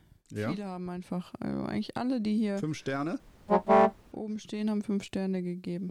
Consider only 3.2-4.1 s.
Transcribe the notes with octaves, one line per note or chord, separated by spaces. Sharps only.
F#3 G#3
G3 A3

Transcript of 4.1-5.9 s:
oben stehen, haben fünf Sterne gegeben.